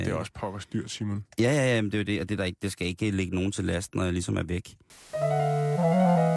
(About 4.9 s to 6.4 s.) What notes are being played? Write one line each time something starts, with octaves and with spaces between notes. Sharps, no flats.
D3 D#5
E5
F#5
F5
F3
E3 E5
F#3 F5
F#5
F3 F5
E3 D#5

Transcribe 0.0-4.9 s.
Det er også pokkers dyrt, Simon. Ja, ja, ja, men det er jo det, og det, der ikke, det skal ikke ligge nogen til last, når jeg ligesom er væk.